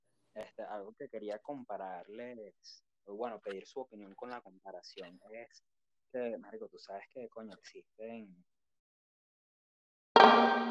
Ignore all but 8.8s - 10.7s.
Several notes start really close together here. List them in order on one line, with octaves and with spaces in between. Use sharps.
A#4 G4 A#3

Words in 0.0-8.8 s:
este, algo que quería compararles, o bueno, pedir su opinión con la comparación es que, marico, tú sabes que, coño, existen,